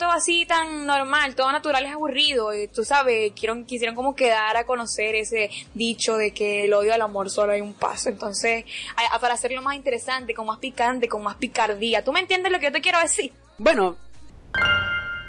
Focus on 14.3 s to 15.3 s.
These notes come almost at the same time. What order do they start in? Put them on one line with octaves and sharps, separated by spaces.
G6 C7 F6 F7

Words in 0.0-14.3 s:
todo así tan normal, todo natural es aburrido. Tú sabes, quiero, quisieron como quedar a conocer ese dicho de que el odio al amor solo hay un paso. Entonces, a- a- para hacerlo más interesante, con más picante, con más picardía. ¿Tú me entiendes lo que yo te quiero decir? Bueno,